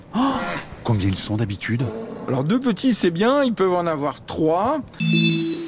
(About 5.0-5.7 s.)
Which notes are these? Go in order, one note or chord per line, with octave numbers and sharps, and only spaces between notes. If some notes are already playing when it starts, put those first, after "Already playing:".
Already playing: E3 A3
E4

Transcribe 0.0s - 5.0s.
Oh, combien ils sont d'habitude alors deux petits c'est bien, ils peuvent en avoir trois,